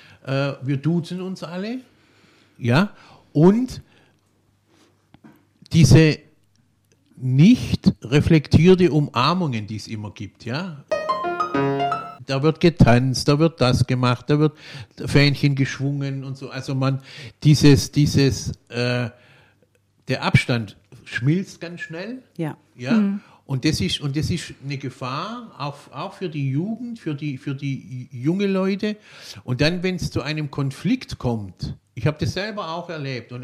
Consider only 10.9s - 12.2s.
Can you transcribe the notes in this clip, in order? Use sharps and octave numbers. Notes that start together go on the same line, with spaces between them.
D#5
C6
F4
D#6
C#3
F5
E6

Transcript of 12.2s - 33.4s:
Da wird getanzt, da wird das gemacht, da wird Fähnchen geschwungen und so. Also man, dieses, dieses, äh, der Abstand schmilzt ganz schnell, Ja. ja. Und das ist, und das ist eine Gefahr, auch, auch für die Jugend, für die, für die junge Leute. Und dann, wenn es zu einem Konflikt kommt, ich habe das selber auch erlebt und